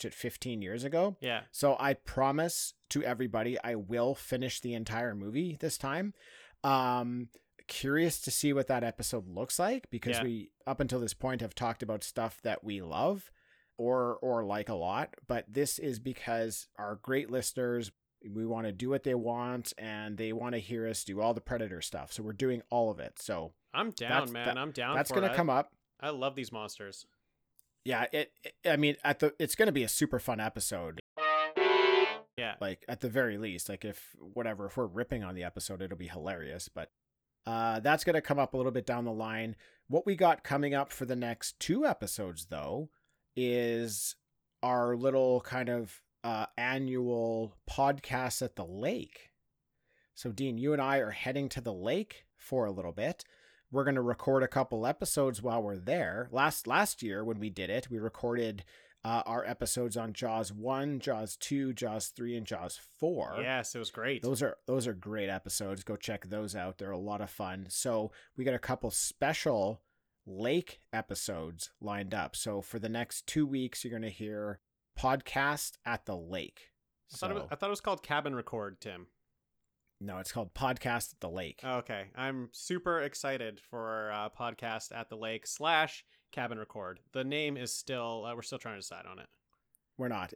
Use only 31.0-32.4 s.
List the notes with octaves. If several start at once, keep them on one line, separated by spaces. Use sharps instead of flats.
D#3 D#5
G#2 D3 A3 F#4 G4 B5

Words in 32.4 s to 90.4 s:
Yeah. like at the very least, like if whatever, if we're ripping on the episode, it'll be hilarious. But uh, that's going to come up a little bit down the line. What we got coming up for the next two episodes, though, is our little kind of uh, annual podcast at the lake. So, Dean, you and I are heading to the lake for a little bit. We're going to record a couple episodes while we're there. Last last year when we did it, we recorded uh, our episodes on Jaws 1, Jaws 2, Jaws 3 and Jaws 4. Yes, it was great. Those are those are great episodes. Go check those out. They're a lot of fun. So, we got a couple special lake episodes lined up. So, for the next 2 weeks you're going to hear podcast at the lake. I, thought it was, So- I thought it was called Cabin Record, Tim. no, it's called podcast at the lake. Okay, I'm super excited for uh, podcast at the lake slash cabin record. The name is still uh, we're still trying to decide on it. We're not.